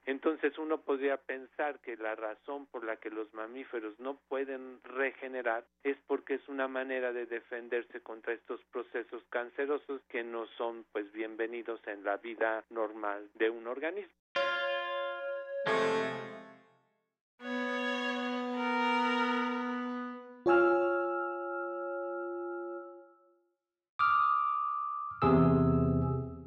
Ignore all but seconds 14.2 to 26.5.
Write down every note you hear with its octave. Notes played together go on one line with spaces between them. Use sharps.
F4 C#5
C3 F3 G#3 A3
B3 C#5
A#4
F4 C#5 G#5 E6 F6
D6 D#6 F6
E2 C3 G#4 E6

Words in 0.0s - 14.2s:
Entonces uno podría pensar que la razón por la que los mamíferos no pueden regenerar es porque es una manera de defenderse contra estos procesos cancerosos que no son pues bienvenidos en la vida normal de un organismo.